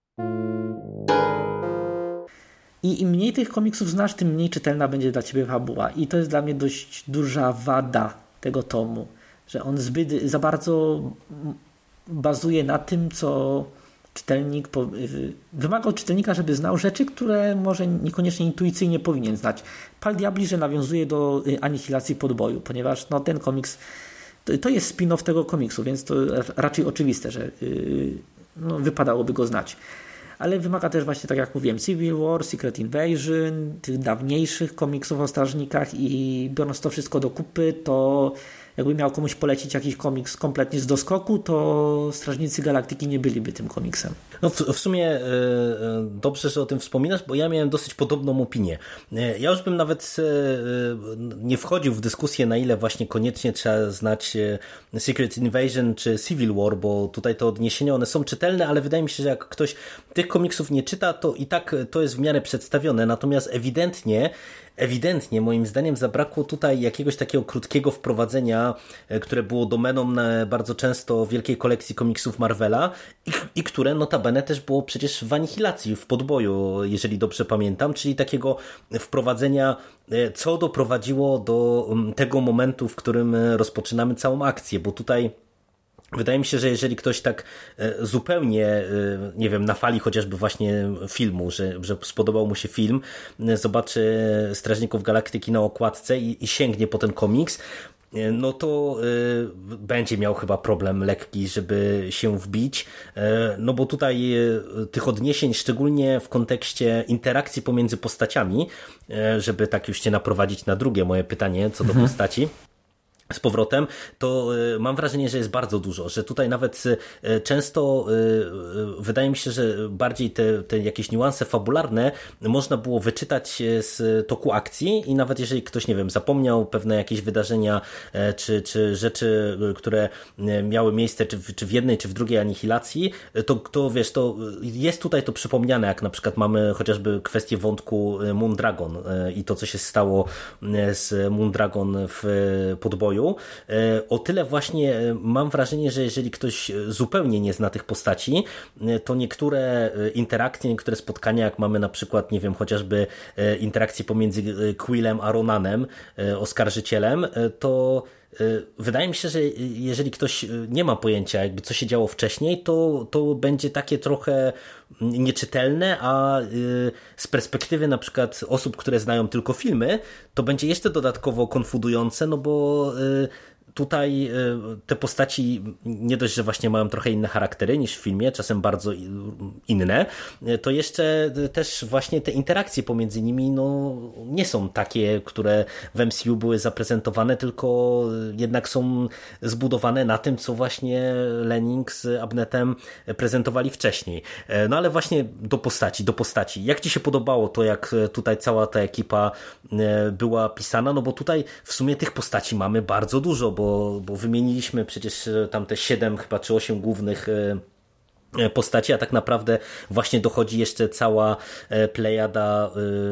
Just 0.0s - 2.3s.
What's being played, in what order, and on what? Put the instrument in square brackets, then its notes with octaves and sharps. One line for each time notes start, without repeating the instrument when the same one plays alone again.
[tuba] A2 [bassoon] F4
[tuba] G#1
[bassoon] D3 [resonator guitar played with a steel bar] G#4 A#4 B4
[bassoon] F3